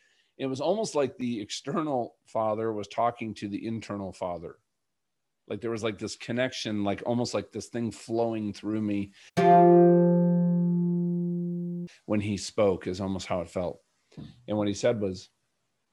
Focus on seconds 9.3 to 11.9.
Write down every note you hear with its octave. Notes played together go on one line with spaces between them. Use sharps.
F3 F4 G4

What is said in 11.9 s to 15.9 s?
when he spoke, is almost how it felt. And what he said was,